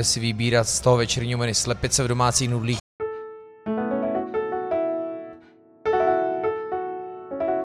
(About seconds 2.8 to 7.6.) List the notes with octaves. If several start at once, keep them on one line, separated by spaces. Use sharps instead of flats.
A4
A3
B3
C#4
E4
F#4
A4
F#4
E4
A4
F#4
E4
F#4
A4
F#4
C#4
E4
F#4